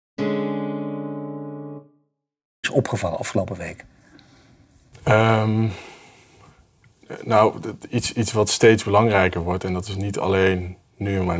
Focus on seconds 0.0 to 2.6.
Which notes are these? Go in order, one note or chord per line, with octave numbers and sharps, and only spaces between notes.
D3 G#3 C#4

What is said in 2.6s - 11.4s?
is opgevallen afgelopen week? Um... Nou, iets, iets wat steeds belangrijker wordt, en dat is niet alleen nu, maar